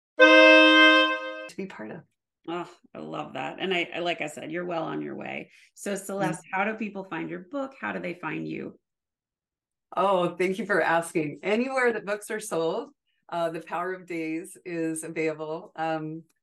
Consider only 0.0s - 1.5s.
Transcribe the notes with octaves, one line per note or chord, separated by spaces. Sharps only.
D#4 C5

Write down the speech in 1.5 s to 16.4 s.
to be part of. Oh, I love that. And I, like I said, you're well on your way. So, Celeste, mm-hmm. how do people find your book? How do they find you? Oh, thank you for asking. Anywhere that books are sold, uh, the Power of Days is available. Um,